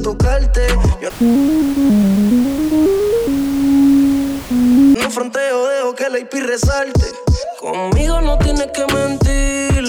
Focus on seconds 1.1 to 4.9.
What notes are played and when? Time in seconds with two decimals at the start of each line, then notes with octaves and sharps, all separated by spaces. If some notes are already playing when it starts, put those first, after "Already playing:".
1.20 A#3
1.35 C#4
1.48 D#4
1.62 C#4
1.76 C#4
1.90 G#3
2.03 G3
2.17 G#3
2.31 B3
2.45 C#4
2.58 D#4
2.71 D#4
2.86 G4
3.00 G#4
3.12 A#4
3.27 C#4
4.50 B3
4.77 C#4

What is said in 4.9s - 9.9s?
no fronteo, dejo que la IP resalte. Conmigo no tienes que mentir.